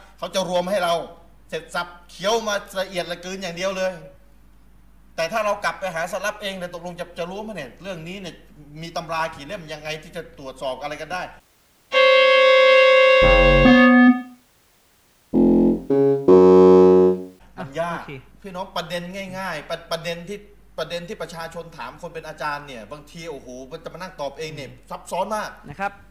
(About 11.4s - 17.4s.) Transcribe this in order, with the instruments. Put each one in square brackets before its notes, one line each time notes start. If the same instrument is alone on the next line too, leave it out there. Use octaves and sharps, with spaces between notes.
[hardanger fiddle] C5 C#5
[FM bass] F#1
B3
[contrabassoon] F1
C#3
F#2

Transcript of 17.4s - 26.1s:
มันยากโอเคพี่น้องประเด็นง่าย ๆ ประประเด็นที่ประเด็นที่ประชาชนถามคนเป็นอาจารย์เนี่ย บางทีโอ้โหมันจะมานั่งตอบเองเนี่ยซับซ้อนมากนะครับ